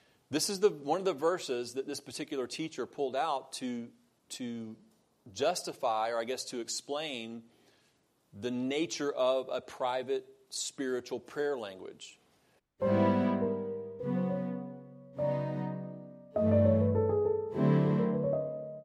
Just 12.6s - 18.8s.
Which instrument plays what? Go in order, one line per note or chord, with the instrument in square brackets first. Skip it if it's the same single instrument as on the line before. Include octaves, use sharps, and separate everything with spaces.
[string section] G#2 D#3 G3 B3 E4 [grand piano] C5
[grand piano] A#4
[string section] C#3 F#3 B3 [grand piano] B4
[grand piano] C5
C#5
[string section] C#3 F#3 B3 D#4 [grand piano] D5
[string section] G2 E3 A3 [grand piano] D#5
[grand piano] D5
C#5
B4
A4
G#4
A4
[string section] D3 F#3 A3 C4 E4 [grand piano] G4
[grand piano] A4
A#4
B4
C#5
D#5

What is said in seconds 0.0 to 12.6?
This is the, one of the verses that this particular teacher pulled out to, to justify, or I guess to explain, the nature of a private spiritual prayer language.